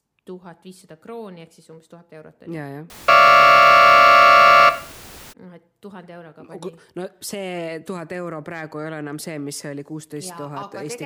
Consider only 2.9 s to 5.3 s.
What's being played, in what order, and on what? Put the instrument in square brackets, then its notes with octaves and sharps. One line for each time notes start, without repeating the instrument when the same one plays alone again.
[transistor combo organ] C#5 D5 E5 F5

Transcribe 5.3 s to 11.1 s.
Noh, et tuhande euroga pandi. no see tuhat euro praegu ei ole enam see, mis see oli kuusteist tuhat Eesti